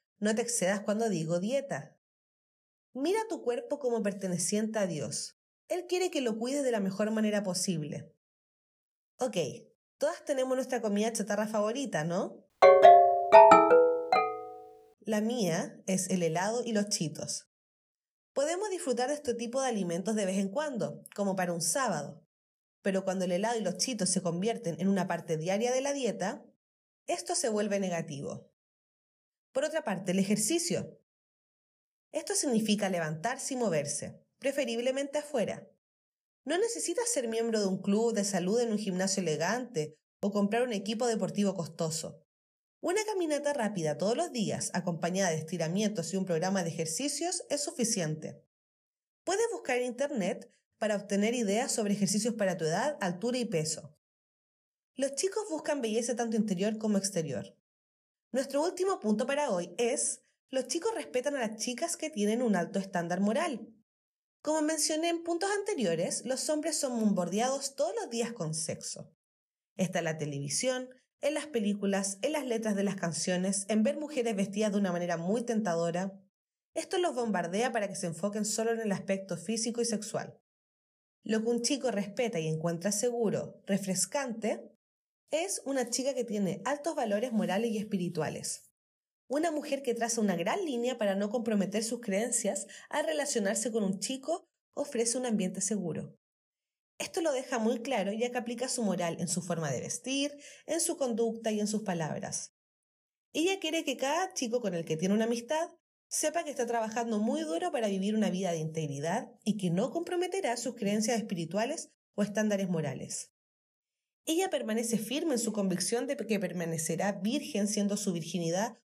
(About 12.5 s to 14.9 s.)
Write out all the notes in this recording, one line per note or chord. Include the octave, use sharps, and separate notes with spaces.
G4 G#4 C#5 D#5 F#5 C#6
G4 D5 D#5 F5
G#4 E5 A5 A#5
E4 G#4 A4 G#5 E6
B4
A4 F#5